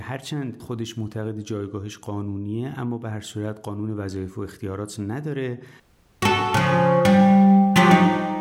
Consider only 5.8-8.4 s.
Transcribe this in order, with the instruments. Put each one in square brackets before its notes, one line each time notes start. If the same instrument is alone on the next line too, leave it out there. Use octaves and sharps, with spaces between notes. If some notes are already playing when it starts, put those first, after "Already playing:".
[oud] F#4 A4
C#3 F3
G3
F3 F#3 G4
D#4